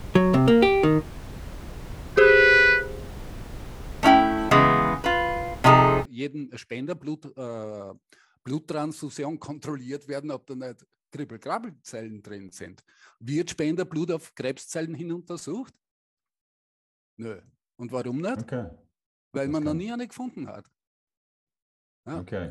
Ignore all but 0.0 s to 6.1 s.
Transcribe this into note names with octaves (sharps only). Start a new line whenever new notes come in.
F#3
C3
A#3
G4
D#3
G4 G#4 B4 C5
A3 C#4 E4 G5
C#3 E3 G#3 B3
F4 B4
C3 F3 D#4 G#4 A4